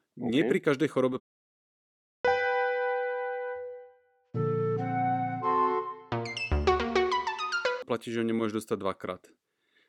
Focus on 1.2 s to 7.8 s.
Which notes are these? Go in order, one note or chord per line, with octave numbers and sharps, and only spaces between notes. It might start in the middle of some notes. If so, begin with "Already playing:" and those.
B4 G5
A#2 D3 F3 A4
C4 F#5
C4 F#4 A4 C6
A#2
C7
E7
D2
F#4
A#3
F#4
B5
A5
D#6
F6
B4